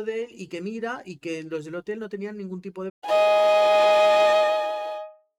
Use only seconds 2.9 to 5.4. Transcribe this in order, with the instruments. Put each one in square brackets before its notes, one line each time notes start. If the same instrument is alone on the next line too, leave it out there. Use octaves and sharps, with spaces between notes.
[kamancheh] D#5 G#5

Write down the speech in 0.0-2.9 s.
de él y que mira y que los del hotel no tenían ningún tipo de